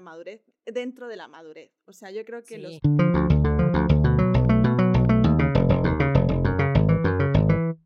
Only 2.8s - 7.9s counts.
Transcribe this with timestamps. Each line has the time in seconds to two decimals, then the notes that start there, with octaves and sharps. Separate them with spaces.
2.84 D3
2.99 F3
3.14 D2
3.30 D2
3.44 D3
3.59 F3
3.74 D2
3.89 D2
4.04 B2
4.19 F#3
4.34 B1
4.49 A3
4.64 B2
4.79 F#3
4.94 B1
5.09 A3
5.24 D#2
5.39 C#3
5.55 F1
5.69 F1
5.84 D#2
6.00 C#3
6.15 F1
6.29 F1
6.45 F#2
6.59 C#3
6.75 G#1
6.89 E3
7.04 F#2
7.19 C#3
7.34 G#1
7.49 E3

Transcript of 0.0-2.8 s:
madurez dentro de la madurez. O sea, yo creo que en los Sí.